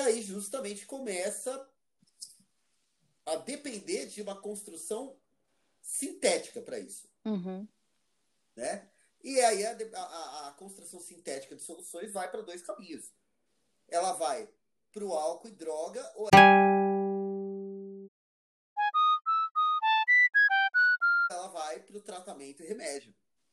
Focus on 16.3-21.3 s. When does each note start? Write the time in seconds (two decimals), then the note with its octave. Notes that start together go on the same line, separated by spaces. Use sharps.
16.33 G3 G#5
18.77 G#5
18.94 D#6
19.26 E6
19.56 D#6
19.82 A5
20.08 B6
20.35 G#6
20.50 G5
20.74 F#6
21.02 F6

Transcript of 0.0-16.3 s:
aí justamente começa a depender de uma construção sintética para isso, Uhum. né? E aí a, a- a construção sintética de soluções vai para dois caminhos. Ela vai para o álcool e droga ou